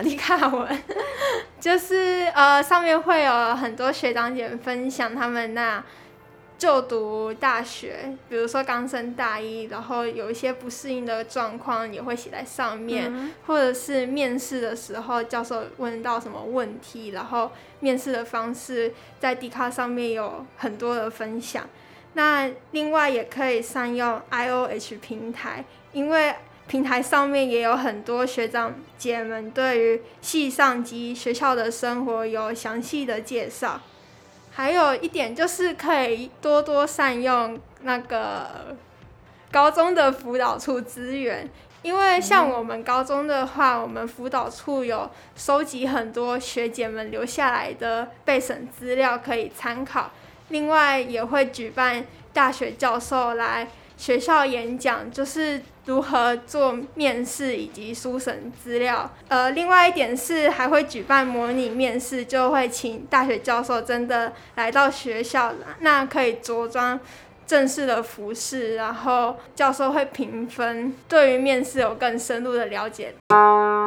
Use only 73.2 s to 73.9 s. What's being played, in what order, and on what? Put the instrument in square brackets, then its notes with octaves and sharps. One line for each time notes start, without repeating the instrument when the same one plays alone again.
[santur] G#3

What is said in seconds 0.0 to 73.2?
迪卡文，就是呃上面会有很多学长姐分享他们那 就读大学，比如说刚升大一，然后有一些不适应的状况也会写在上面，嗯、或者是面试的时候教授问到什么问题，然后面试的方式在 Dcard 上面有很多的分享。那另外也可以善用 IOH 平台，因为 平台上面也有很多学长姐们对于系上及学校的生活有详细的介绍。还有一点就是可以多多善用那个高中的辅导处资源，因为像我们高中的话，我们辅导处有收集很多学姐们留下来的备审资料可以参考。另外也会举办大学教授来学校演讲，就是如何做面试以及书审资料。呃，另外一点是还会举办模拟面试，就会请大学教授真的来到学校，那可以着装正式的服饰，然后教授会评分，对于面试有更深入的了解。